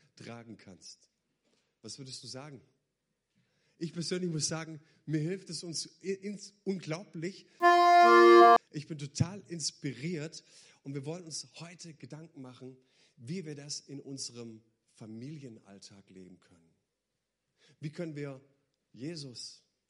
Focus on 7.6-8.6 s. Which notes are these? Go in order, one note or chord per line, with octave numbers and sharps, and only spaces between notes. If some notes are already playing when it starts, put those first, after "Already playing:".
F4
A#3